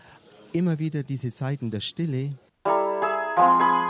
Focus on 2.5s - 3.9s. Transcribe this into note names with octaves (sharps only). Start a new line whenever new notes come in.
G3 E4 A4 A#5
G#4 E5
F3 G#3 C4
G#4 G#5 B5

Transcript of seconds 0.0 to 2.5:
immer wieder diese Zeiten der Stille,